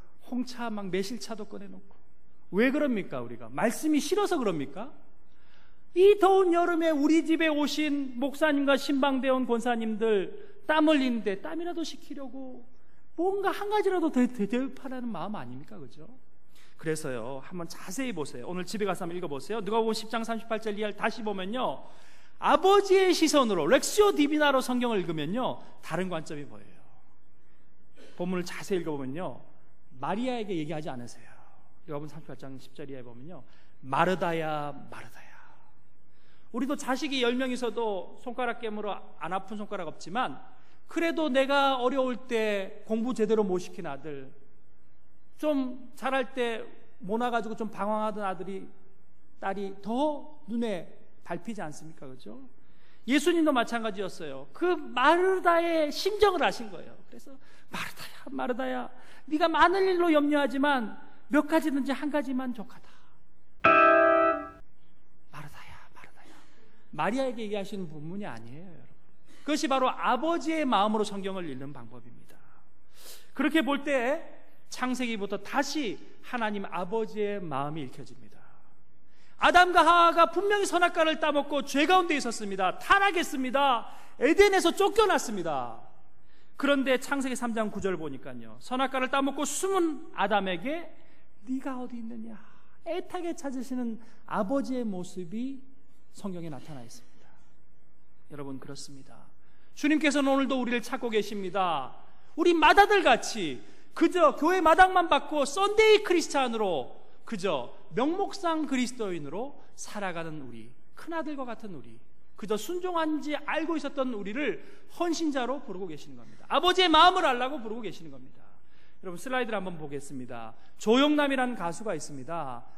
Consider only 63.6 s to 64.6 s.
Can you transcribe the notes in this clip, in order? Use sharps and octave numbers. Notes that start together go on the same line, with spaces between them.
D4 E4 G4 D#5 E5